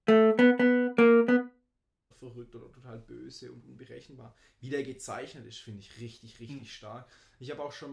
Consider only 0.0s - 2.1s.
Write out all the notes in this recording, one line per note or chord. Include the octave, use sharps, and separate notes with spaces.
A3
B3
B3
A#3
B3